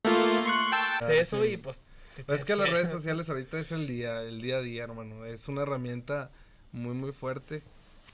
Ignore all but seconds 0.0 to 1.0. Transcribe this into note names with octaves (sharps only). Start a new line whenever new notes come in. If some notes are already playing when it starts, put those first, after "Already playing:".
A3 A#3 F4
C6 C#6 F#6
G5 A5 E6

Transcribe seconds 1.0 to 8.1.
acceso sí. y pues... te es tienes que las redes sociales ahorita es el día, el día a día, hermano. Es una herramienta muy, muy fuerte.